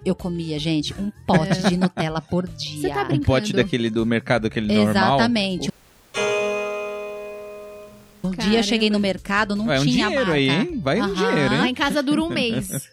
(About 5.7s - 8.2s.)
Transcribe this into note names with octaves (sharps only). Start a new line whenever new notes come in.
G#3 B3 G#4 A#4 C#5